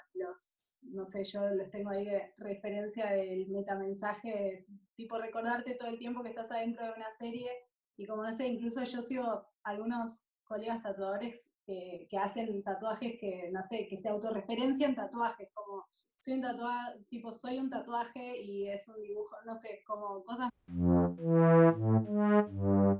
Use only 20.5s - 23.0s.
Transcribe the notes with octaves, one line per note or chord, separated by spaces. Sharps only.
F2
E3
A2
G#3
G2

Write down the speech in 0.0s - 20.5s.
los, no sé, yo los tengo ahí de referencia del metamensaje, tipo recordarte todo el tiempo que estás adentro de una serie, y como no sé, incluso yo sigo algunos colegas tatuadores que, que hacen tatuajes que, no sé, que se autorreferencian tatuajes, como soy un tatuaje, tipo soy un tatuaje y es un dibujo, no sé, como cosas